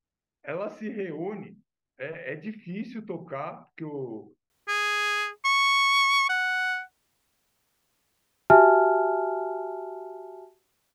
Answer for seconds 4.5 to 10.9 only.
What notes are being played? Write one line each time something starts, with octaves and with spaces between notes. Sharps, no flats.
G#4
C#6
F#5
F#4 G4 E5 G#5 A5 F6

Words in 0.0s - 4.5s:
ela se reúne, é, é difícil tocar, porque o,